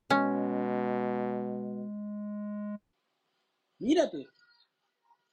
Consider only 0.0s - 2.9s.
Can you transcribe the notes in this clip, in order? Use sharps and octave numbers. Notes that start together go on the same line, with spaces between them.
B2 G#3 C#4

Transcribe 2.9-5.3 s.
Mírate.